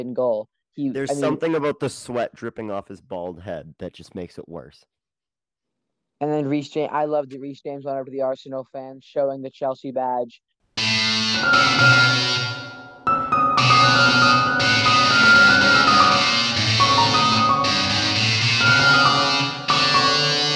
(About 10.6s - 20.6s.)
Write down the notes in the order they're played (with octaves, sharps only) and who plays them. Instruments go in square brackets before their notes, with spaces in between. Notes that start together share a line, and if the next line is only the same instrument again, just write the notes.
[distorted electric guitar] A2
[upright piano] F#6
F6
[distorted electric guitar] A#2 [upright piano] E6
[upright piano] E6
[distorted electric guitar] B2 [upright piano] F6
[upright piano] F6
E6
D#6
[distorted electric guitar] B2 [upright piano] D6
[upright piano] D#6
F#6
F6
F6
D#6
F#6
[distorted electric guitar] A2 [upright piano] F#6
[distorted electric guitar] B2 [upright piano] D#6
[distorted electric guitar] G#2
[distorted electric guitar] A2 [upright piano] F6
[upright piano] F6
[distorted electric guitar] G2 [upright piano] F6
[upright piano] F#6
[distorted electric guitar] G#2 [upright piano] F6
[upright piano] E6
[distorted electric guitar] G2 [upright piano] D#6
[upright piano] D6
[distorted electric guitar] A#2
G#2
A2
[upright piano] C#6
A#5
D#6
D#6
C#6
[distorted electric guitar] G2
G#2
A2
A#2
[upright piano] F6
[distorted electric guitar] C#3 [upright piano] F#6
[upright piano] F6
D#6
D6
[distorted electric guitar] D3 [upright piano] D6
[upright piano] C#6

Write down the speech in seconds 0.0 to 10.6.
in goal. He, There's I mean, something about the sweat dripping off his bald head that just makes it worse. And then Reece James, I love the Reece James went over to the Arsenal fans, showing the Chelsea badge.